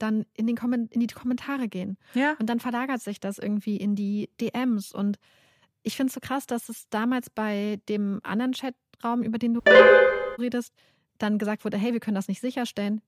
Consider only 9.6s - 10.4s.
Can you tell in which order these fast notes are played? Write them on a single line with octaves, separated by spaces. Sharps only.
D5 B4 C5 G#4